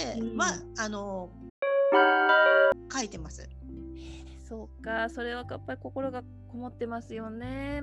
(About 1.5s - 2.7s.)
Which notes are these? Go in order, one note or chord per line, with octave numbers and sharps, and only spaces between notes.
C#5
D#4 G4 F#5 B5 F6 G6
D#5 B5 F6 G6
C#5